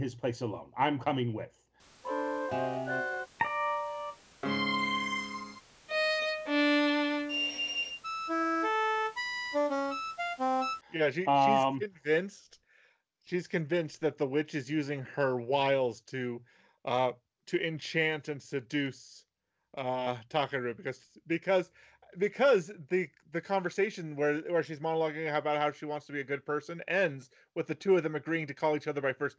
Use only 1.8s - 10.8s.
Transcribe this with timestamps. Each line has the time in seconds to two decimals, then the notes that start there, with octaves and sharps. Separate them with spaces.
2.05 D4 A4 C5 B5 C6
2.51 C3 F#4 D#5 E5 G#5 E7
2.87 F#4 C5 D5 F#6 A6
3.41 D5 A#5
4.43 G#2 C#3 C6
5.91 D#5
6.47 D4
7.31 F7
8.04 E6
8.29 E4
8.63 A4
9.16 B5
9.54 D4
9.70 C#4
9.91 E6
10.19 F5
10.40 C4
10.61 E6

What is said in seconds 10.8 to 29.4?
Yeah, she, Um, she's convinced. She's convinced that the witch is using her wiles to, uh, to enchant and seduce, uh, Takeru because because because the the conversation where where she's monologuing about how she wants to be a good person ends with the two of them agreeing to call each other by first